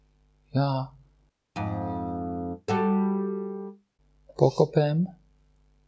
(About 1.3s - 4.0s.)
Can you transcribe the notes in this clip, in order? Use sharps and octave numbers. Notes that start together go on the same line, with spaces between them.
F2 G#2
G3 F#4 A4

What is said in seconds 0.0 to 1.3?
ja